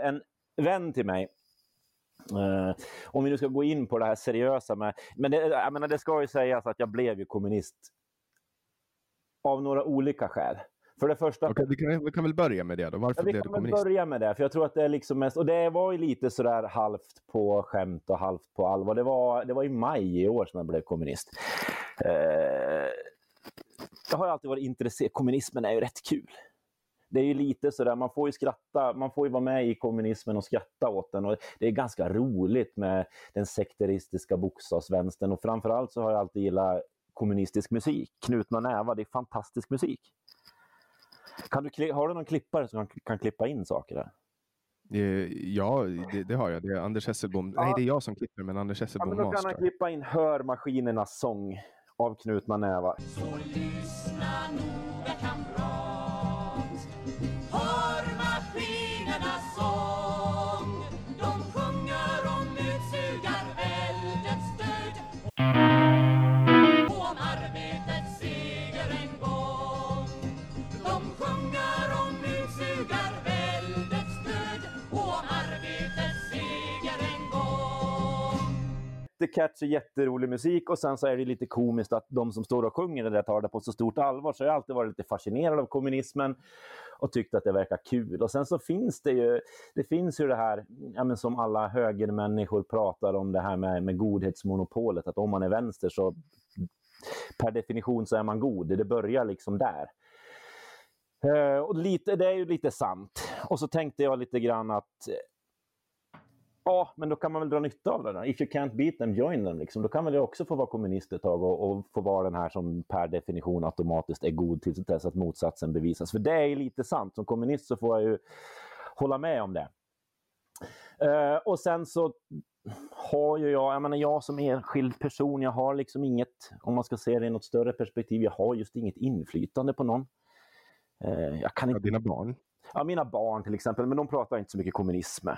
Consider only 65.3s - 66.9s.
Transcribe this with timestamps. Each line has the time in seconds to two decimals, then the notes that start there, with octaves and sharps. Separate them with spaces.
65.39 C3
65.54 B2 D#4
65.70 C3
66.47 B3 E4
66.63 D#4